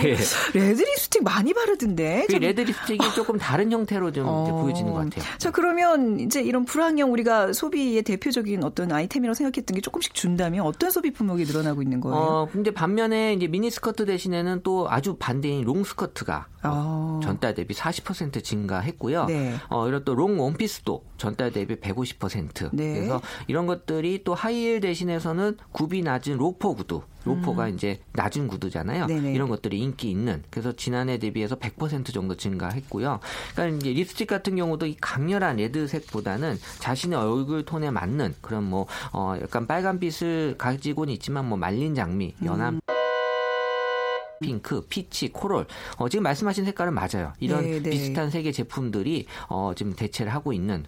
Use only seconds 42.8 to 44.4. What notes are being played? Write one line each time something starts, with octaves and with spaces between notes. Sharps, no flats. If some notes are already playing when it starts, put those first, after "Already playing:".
B4 C5 D#5 F#5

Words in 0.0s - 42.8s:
네. 레드 립스틱 많이 바르던데. 그 좀- 레드 립스틱이 조금 다른 형태로 좀 어. 보여지는 것 같아요. 자, 그러면 이제 이런 불황형 우리가 소비의 대표적인 어떤 아이템이라고 생각했던 게 조금씩 준다면 어떤 소비 품목이 늘어나고 있는 거예요? 어, 근데 반면에 이제 미니스커트 대신에는 또 아주 반대인 롱스커트가 어, 아. 전달 대비 40% 증가했고요. 네. 어, 이런 또 롱 원피스도 전달 대비 150%. 네. 그래서 이런 것들이 또 하이힐 대신에서는 굽이 낮은 로퍼 구두. 로퍼가 이제 낮은 구두잖아요. 음. 네네. 이런 것들이 인기 있는. 그래서 지난해 대비해서 100% 정도 증가했고요. 그러니까 이제 립스틱 같은 경우도 이 강렬한 레드색보다는 자신의 얼굴 톤에 맞는 그런 뭐 어, 약간 빨간빛을 가지고는 있지만 뭐 말린 장미, 연한 음.